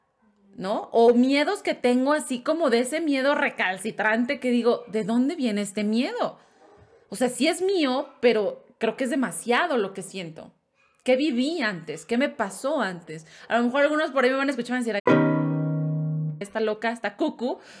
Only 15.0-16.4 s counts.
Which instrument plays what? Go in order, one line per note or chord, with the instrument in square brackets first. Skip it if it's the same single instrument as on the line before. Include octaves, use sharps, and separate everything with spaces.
[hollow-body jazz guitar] D#3 B3 C#4 D#4 G4 B4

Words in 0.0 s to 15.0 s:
¿No? O miedos que tengo así como de ese miedo recalcitrante que digo, ¿de dónde viene este miedo? O sea, sí es mío, pero creo que es demasiado lo que siento. ¿Qué viví antes? ¿Qué me pasó antes? A lo mejor algunos por ahí me van a escuchar y van a decir, ahí